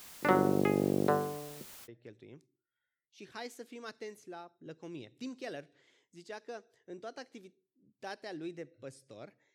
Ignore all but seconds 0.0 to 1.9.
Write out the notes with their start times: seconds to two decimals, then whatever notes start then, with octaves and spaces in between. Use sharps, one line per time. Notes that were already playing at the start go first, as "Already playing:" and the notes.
0.25 G1 F#3 D4
0.65 G#4
1.08 D3